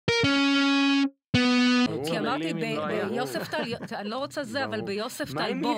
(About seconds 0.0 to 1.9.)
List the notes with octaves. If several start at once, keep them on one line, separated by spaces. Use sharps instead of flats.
A#4
C#4
B3